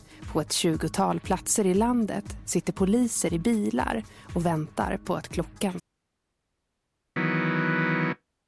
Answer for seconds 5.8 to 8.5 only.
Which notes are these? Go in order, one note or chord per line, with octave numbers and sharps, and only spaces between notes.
D#3 E3 F#3 B3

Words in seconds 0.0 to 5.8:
På ett tjugotal platser i landet sitter poliser i bilar och väntar på att klockan